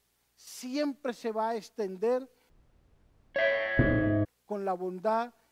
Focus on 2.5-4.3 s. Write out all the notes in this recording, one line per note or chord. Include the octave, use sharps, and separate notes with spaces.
C#5 E5
G#2